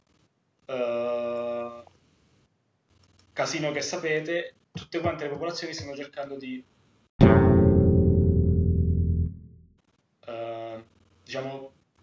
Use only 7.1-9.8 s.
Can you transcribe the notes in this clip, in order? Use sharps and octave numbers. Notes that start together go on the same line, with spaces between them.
E1 F#2 A2 C3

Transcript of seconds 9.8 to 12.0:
eh, diciamo,